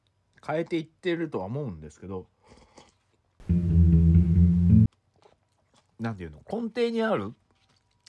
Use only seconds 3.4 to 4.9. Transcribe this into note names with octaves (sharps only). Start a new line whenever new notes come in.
F2
E2
E2
F2
F2
A2